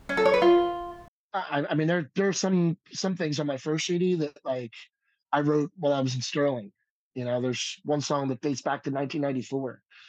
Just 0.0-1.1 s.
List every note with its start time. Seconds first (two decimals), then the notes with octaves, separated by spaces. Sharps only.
0.09 C#4
0.17 A4
0.25 C#5
0.34 B4
0.42 F4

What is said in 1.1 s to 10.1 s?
I, I mean there there are some some things on my first CD that like I wrote while I was in Sterling. You know, there's one song that dates back to 1994.